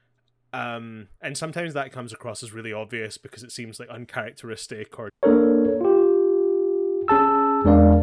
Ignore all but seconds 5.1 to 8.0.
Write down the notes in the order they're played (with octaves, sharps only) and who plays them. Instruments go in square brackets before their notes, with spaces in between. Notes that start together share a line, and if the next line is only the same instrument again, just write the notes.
[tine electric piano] A#3 D4 A4 A#4 C#5
F4 G4
C#4 G#4 A5 E6
E2 G#3 D4 A#4 D5 F5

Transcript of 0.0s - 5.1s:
Um, and sometimes that comes across as really obvious because it seems like uncharacteristic or